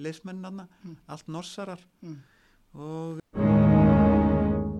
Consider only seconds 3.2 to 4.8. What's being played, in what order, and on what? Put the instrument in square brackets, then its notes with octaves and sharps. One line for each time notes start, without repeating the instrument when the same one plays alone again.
[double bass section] G1 D#2 A2 D#3 G#3 C#4